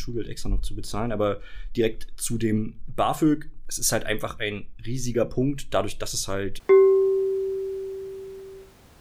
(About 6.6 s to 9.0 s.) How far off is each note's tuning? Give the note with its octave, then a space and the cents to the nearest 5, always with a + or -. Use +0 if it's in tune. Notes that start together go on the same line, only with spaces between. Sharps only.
G4 -30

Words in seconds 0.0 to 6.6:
Schulgeld extra noch zu bezahlen. Aber direkt zu dem BAföG, es ist halt einfach ein riesiger Punkt, dadurch, dass es halt